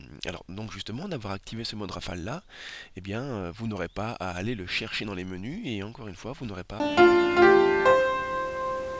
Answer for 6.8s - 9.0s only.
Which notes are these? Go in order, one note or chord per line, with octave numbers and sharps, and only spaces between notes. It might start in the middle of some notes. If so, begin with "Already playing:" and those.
Already playing: D4
F4
F4
G4
C5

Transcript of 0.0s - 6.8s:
alors donc justement d'avoir activé ce mode rafale là, et eh bien euh, vous n'aurez pas à aller le chercher dans les menus et encore une fois vous n'aurez pas